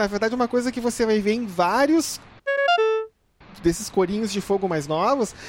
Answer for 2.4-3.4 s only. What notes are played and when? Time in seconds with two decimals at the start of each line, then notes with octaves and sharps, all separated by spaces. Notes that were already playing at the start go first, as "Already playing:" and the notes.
2.47 C#5
2.57 C#5
2.68 F5
2.78 A4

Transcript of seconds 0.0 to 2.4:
na verdade é uma coisa que você vai ver em vários